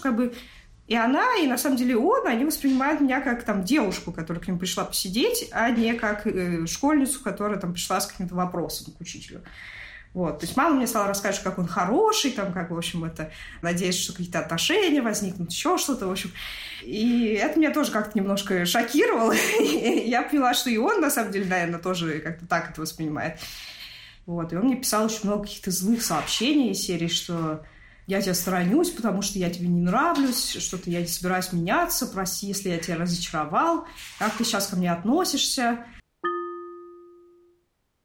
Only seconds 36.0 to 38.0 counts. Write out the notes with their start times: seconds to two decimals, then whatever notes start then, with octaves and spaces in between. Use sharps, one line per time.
36.24 F4 D#6 A6 G7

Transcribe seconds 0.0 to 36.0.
как бы и она, и на самом деле он, они воспринимают меня как там девушку, которая к ним пришла посидеть, а не как э, школьницу, которая там пришла с каким-то вопросом к учителю. Вот. То есть мама мне стала рассказывать, как он хороший, там, как, в общем, это, надеюсь, что какие-то отношения возникнут, еще что-то, в общем. И это меня тоже как-то немножко шокировало. Я поняла, что и он, на самом деле, наверное, тоже как-то так это воспринимает. Вот. И он мне писал очень много каких-то злых сообщений из серии, что я тебя сторонюсь, потому что я тебе не нравлюсь, что-то я не собираюсь меняться, прости, если я тебя разочаровал, как ты сейчас ко мне относишься,